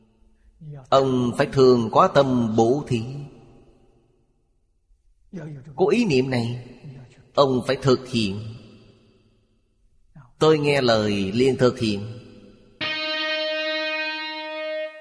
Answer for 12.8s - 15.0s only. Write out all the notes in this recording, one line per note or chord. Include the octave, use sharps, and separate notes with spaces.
D#4 D#5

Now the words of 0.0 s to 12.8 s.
Ông phải thường có tâm bố thí. Có ý niệm này Ông phải thực hiện. Tôi nghe lời liền thực hiện.